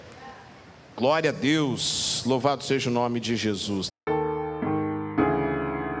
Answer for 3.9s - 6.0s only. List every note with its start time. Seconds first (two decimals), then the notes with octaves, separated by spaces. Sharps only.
4.07 D#2 D#3 A4
4.62 G#2 D#3
5.18 D2 C#3 E3 G#4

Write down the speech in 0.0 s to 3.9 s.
Glória a Deus, louvado seja o nome de Jesus.